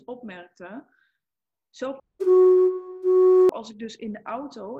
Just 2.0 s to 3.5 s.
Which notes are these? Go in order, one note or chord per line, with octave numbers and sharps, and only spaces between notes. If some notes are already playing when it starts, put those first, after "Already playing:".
G4
F#4
F#4